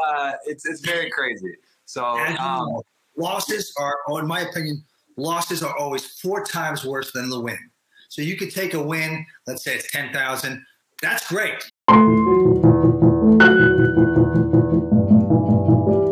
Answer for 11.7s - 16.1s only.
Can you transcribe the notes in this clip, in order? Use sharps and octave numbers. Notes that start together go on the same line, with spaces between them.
A3 C6
E2
F#3
E2
E2
E2
E2
A3
F#3 F#6
E2
E2
E2
E2
E2
E2
E2
G2
G2
E3
G2
E3
G3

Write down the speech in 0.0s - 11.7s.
Uh, it's it's very crazy. So um, losses are, in my opinion, losses are always four times worse than the win. So you could take a win, let's say it's ten thousand That's great.